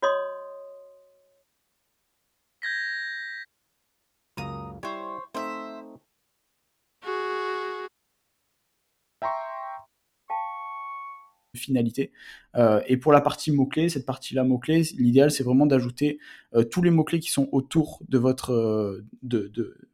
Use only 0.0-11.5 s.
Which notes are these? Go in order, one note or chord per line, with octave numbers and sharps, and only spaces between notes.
F#4 C#5 D#5 C6 D#6
G6 G#6 A#6 B6
C#2 F#2 A#3 A#5 D#6
G3 E4 C5 C#5
A3 C4 D#4 C5 E5
F#4 G#4
E5 G5 A#5 C6 C#6
F5 G5 A5 C#6